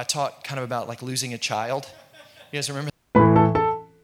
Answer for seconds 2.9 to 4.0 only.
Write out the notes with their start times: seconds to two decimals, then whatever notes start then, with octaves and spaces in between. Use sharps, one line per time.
3.15 A2 B4 B5
3.19 E3
3.36 A4 A5
3.55 A4 A5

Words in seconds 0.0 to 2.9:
talked kind of about like losing a child. You guys remember